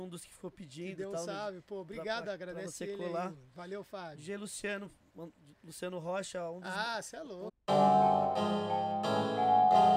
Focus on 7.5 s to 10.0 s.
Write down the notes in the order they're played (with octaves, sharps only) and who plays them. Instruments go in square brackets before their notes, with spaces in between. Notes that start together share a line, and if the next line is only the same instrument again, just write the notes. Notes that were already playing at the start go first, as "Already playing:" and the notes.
[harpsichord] F#2 D3 G3 C4 [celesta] F#5 G#5
[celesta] G5 A5
[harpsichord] G#2 F3 G#3
[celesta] G5 A5
[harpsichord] A2 E3 G#3 C#4
[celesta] F#5 G#5
[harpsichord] F2 C3 F3 G#3 [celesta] E5 F#5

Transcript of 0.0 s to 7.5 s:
um dos que ficou Que pedindo deu e um tal. salve, pô, obrigado, pra- pra aí, colar. mano. Valeu, Fábio. DJ Luciano, Luciano Rocha, um dos, Ah, é um